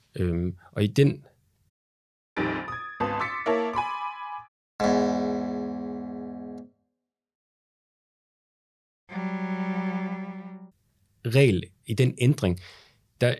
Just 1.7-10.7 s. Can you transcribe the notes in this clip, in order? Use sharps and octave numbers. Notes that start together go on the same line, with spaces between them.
A#1 F2 D#3 G3 A6 D7
D#6 G#6
G#1 C#2 B3 A5 D#6
C6 D6 E6 A6 B6 C#7
A#3 E4 A#4 C#5 A5
G#5 B5 C6 D6
E2 G#2
F#3 G3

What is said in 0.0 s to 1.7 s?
Øh, og i den